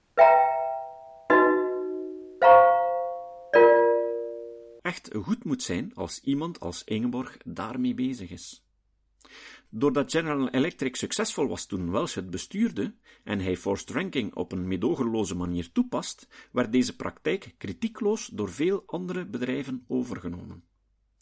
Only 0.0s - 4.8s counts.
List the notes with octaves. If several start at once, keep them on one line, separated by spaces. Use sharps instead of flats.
B4 E5 G5 A#5
D#4 F#4 B4 D#5
C5 F5 A#5 C#6
F4 A#4 D5